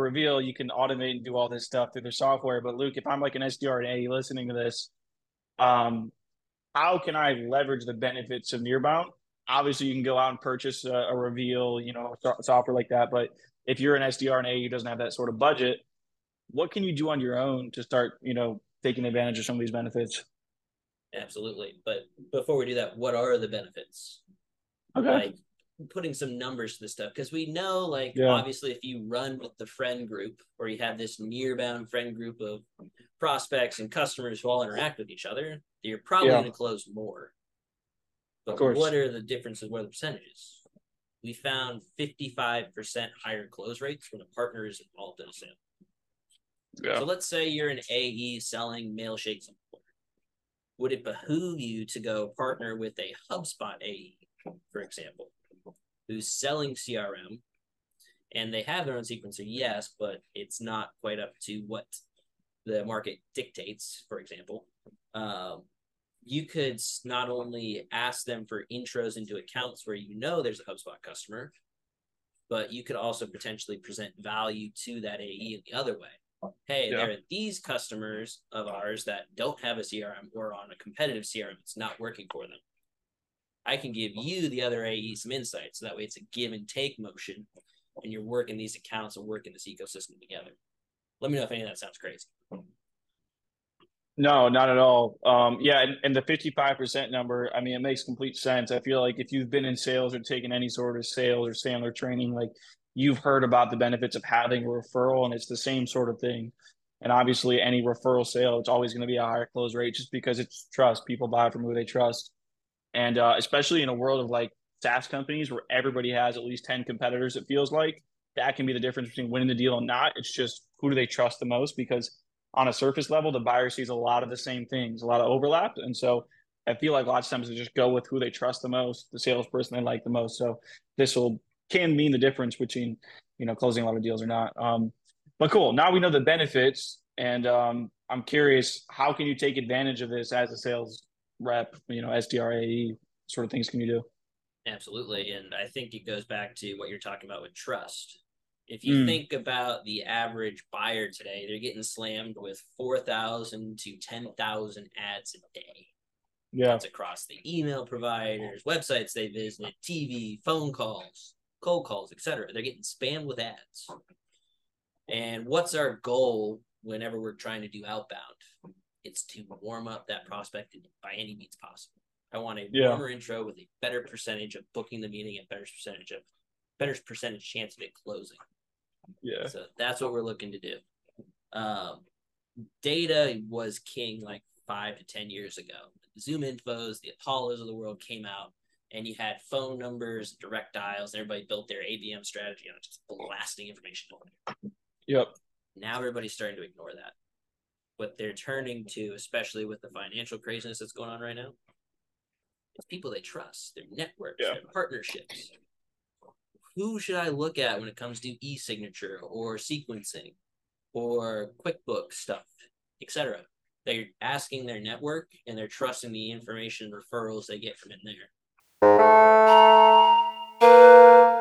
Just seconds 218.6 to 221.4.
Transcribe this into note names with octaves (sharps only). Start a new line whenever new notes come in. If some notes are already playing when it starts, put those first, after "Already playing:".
G#2
A3
A#5
A#3 B4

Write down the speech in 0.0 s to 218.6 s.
Reveal, you can automate and do all this stuff through their software. But Luke, if I'm like an SDR and AE listening to this, um, how can I leverage the benefits of Nearbound? Obviously, you can go out and purchase a, a Reveal, you know, software like that. But if you're an SDR and AE who doesn't have that sort of budget, what can you do on your own to start, you know, taking advantage of some of these benefits? Absolutely. But before we do that, what are the benefits? Okay. Like putting some numbers to this stuff because we know, like, yeah. obviously, if you run with the friend group or you have this nearbound friend group of prospects and customers who all interact with each other, you're probably yeah. going to close more. But what are the differences? What are the percentages? We found 55% higher close rates when a partner is involved in a sale. Yeah. So let's say you're an AE selling Mailshake Would it behoove you to go partner with a HubSpot AE, for example, who's selling CRM and they have their own sequencer, yes, but it's not quite up to what the market dictates, for example. Um, you could not only ask them for intros into accounts where you know there's a HubSpot customer, but you could also potentially present value to that AE in the other way hey, yeah. there are these customers of ours that don't have a CRM or on a competitive CRM, it's not working for them. I can give you the other AE some insight. So that way it's a give and take motion and you're working these accounts and working this ecosystem together. Let me know if any of that sounds crazy. No, not at all. Um, yeah, and, and the 55% number, I mean, it makes complete sense. I feel like if you've been in sales or taken any sort of sales or Sandler training, like you've heard about the benefits of having a referral, and it's the same sort of thing. And obviously, any referral sale, it's always going to be a higher close rate just because it's trust. People buy from who they trust. And uh, especially in a world of like SaaS companies where everybody has at least 10 competitors, it feels like that can be the difference between winning the deal and not. It's just who do they trust the most? Because on a surface level, the buyer sees a lot of the same things, a lot of overlap. And so I feel like lots of times they just go with who they trust the most, the salesperson they like the most. So this will can mean the difference between you know closing a lot of deals or not. Um, but cool. Now we know the benefits, and um, I'm curious, how can you take advantage of this as a sales rep? You know, SDRAE sort of things can you do? Absolutely, and I think it goes back to what you're talking about with trust. If you mm. think about the average buyer today, they're getting slammed with 4,000 to 10,000 ads a day. Yeah. That's across the email providers, websites they visit, TV, phone calls cold calls, etc. They're getting spammed with ads. And what's our goal whenever we're trying to do outbound? It's to warm up that prospect by any means possible. I want a yeah. warmer intro with a better percentage of booking the meeting and better percentage of better percentage chance of it closing. Yeah. So that's what we're looking to do. Um, data was king like five to ten years ago. The ZoomInfos, the Apollos of the world came out and you had phone numbers, direct dials, and everybody built their ABM strategy on just blasting information Yep. Now everybody's starting to ignore that. What they're turning to, especially with the financial craziness that's going on right now, is people they trust, their networks, yeah. their partnerships. Who should I look at when it comes to e-signature or sequencing or QuickBooks stuff, etc.? They're asking their network and they're trusting the information referrals they get from in there.